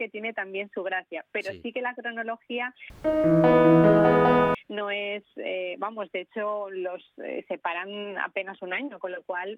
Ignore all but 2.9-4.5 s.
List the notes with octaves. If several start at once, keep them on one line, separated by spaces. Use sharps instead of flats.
D#4
E3
B3
E3
G#3
B3
B3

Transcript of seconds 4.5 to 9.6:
no es eh, vamos de hecho los eh, separan apenas un año con lo cual